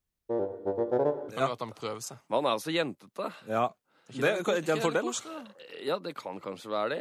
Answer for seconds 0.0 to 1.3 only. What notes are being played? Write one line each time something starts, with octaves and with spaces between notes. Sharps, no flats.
A#2
G2
G2
A#2
B2
C#3
D3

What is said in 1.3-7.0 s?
Så kan Ja. det at han prøver seg. Men han er jo så jentete. ja. det er det er en fordel. Ja, det kan kanskje være det.